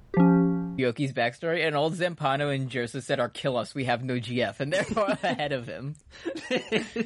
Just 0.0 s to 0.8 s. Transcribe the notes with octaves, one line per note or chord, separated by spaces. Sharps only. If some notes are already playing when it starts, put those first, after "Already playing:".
F3 C#4 G4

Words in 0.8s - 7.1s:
Yoki's backstory, and old Zampano and Jerso said, are kill us. We have no GF," and they're far ahead of him.